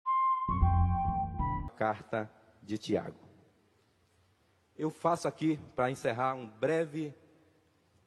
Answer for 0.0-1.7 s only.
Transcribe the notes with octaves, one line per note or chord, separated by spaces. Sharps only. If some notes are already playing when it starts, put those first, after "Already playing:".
C6
F2 C#6
F2 G5
E3 A3
E2 D3 B5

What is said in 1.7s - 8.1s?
carta de Tiago eu faço aqui, para encerrar, um breve